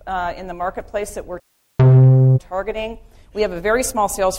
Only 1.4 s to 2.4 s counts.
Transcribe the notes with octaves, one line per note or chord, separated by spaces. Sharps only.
C3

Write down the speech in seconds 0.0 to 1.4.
uh, in the marketplace that we're